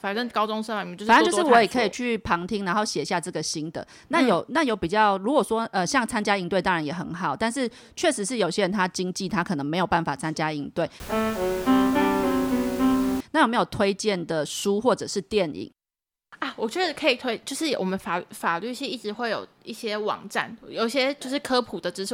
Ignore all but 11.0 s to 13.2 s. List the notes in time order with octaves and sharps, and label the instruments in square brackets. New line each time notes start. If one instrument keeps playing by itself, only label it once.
[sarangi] A3
F#3
[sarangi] G3 [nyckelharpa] C4
[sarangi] G3 [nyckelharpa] D4
[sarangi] F#3 [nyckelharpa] C4
[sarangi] F#3 [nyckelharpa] B3
[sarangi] G3 [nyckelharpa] C4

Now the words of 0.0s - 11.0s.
反正高中生嘛，你们就是反正就是我也可以去旁听，然后写下这个心得。那有、那有比较，如果说呃，像参加营队当然也很好，但是确实是有些人他经济他可能没有办法参加营队。